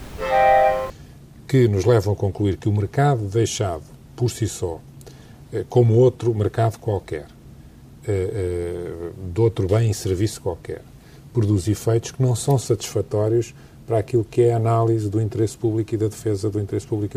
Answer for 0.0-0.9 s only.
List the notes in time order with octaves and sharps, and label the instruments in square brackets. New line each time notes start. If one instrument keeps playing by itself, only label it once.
[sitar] C3 F3 C5 [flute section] A4
[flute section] D#5 E5 G5